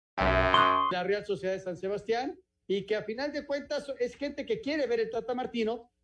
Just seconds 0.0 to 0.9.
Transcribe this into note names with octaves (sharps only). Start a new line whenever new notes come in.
B1 F#2 E5 G5
C6 C#6 D#6 F#6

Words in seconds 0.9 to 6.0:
la Real Sociedad de San Sebastián y que a final de cuentas es gente que quiere ver el Tata Martino